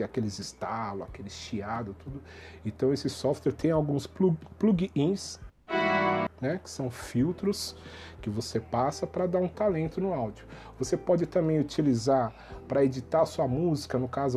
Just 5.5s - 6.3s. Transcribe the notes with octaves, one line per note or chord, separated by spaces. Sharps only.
G#2 E3 G3 A#3 E4 F#4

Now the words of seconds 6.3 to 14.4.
né, que são filtros que você passa para dar um talento no áudio. Você pode também utilizar para editar sua música, no caso